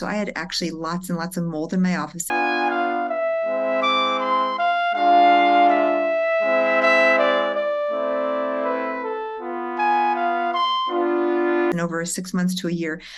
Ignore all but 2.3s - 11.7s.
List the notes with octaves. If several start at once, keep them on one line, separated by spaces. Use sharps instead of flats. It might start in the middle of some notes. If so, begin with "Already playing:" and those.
Already playing: B3 D4 F4 G#5
F5
E5
G#3 C4 E4
D6
C6
F5
G#3 D4 F4 F5
E5
G#3 C4 E4
E5
D5
D5
A3 C4 E4
B4
A4
B3 F4
G#5
F5
C6
B3 D4 F4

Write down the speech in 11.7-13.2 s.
And over six months to a year,